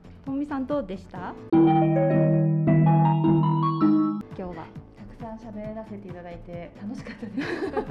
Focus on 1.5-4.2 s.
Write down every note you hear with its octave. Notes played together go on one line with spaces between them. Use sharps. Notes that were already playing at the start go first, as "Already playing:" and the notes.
D#3 G3 B3 E4 G5
G5
D#5
C#5
D#3 G3 B3 E4 D#5
D#3 G3 B3 E4 E5
G#5
A#5
D#3 G3 B3 E4 A#5
B5
C#6
G#3 D#4 E6